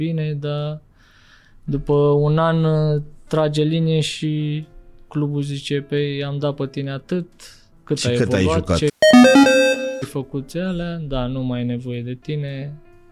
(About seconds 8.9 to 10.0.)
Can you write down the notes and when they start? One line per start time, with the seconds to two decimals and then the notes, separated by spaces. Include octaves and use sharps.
9.02 D#5
9.13 B3
9.24 C5
9.35 C#4
9.46 C5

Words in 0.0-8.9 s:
bine, dar după un an uh, trage linie și clubul zice, pe am dat pe tine atât, cât Și ai cât ai evoluat, jucat? ce ai